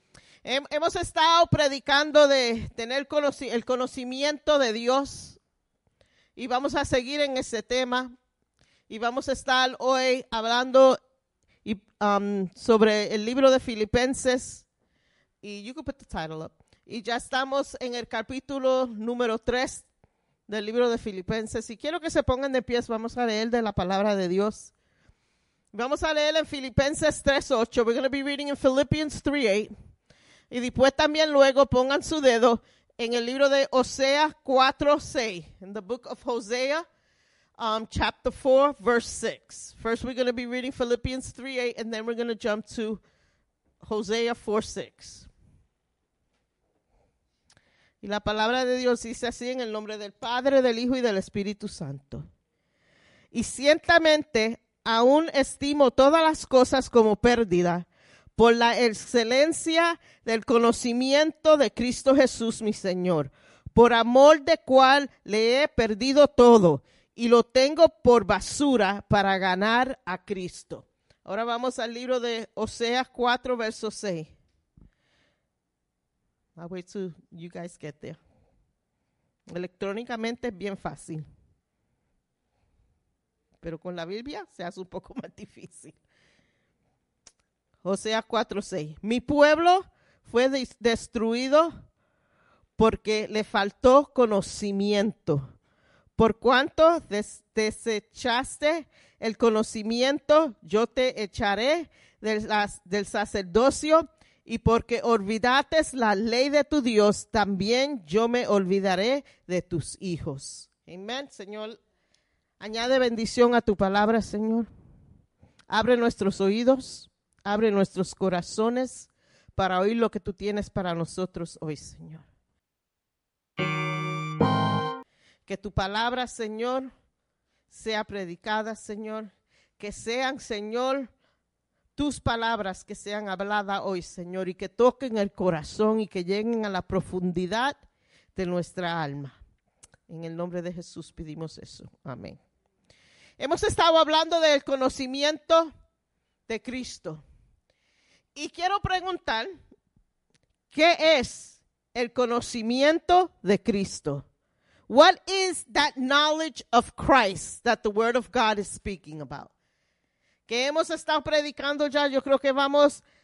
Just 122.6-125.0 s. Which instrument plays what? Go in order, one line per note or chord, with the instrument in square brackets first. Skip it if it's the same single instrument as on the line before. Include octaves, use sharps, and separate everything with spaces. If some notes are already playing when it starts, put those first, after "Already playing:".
[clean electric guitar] D#3 [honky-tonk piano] F#3 [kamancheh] D6
[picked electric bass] A2 E3 G#3 [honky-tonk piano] C4 A#4 [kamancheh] G5 C6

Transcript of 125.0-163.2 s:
Que tu palabra, Señor, sea predicada, Señor. Que sean, Señor, tus palabras que sean habladas hoy, Señor, y que toquen el corazón y que lleguen a la profundidad de nuestra alma. En el nombre de Jesús pedimos eso. Amén. Hemos estado hablando del conocimiento de Cristo. Y quiero preguntar, ¿qué es el conocimiento de Cristo? What is that knowledge of Christ that the Word of God is speaking about? Que hemos estado predicando ya, yo creo que vamos